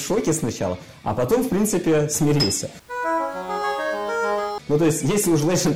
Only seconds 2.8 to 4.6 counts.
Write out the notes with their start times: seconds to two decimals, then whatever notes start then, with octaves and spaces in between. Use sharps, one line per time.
2.89 B4
3.04 E4
3.19 C#4
3.34 F#3
3.48 G#4
3.63 C#5
3.78 D#4
3.92 G#3
4.08 A#4
4.22 G#3
4.37 G#4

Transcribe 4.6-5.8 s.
Ну, то есть, если уж Legend